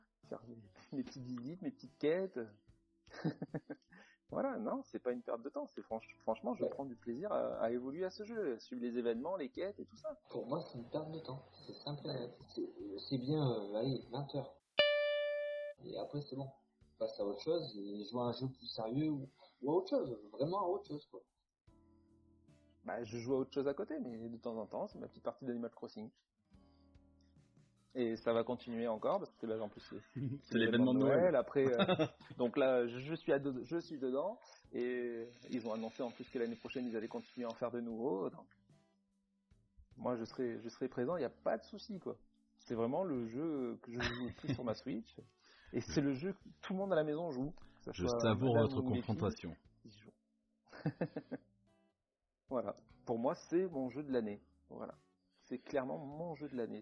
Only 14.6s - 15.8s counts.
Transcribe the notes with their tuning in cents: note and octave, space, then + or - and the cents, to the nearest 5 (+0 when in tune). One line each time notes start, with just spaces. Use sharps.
D5 +0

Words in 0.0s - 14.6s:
faire mes petites visites, mes petites quêtes. voilà, non, c'est pas une perte de temps. C'est franch- franchement, je Ouais. prends du plaisir à, à évoluer à ce jeu, à suivre les événements, les quêtes et tout ça. Pour moi, c'est une perte de temps. C'est simple c'est bien, euh, allez, 20 heures.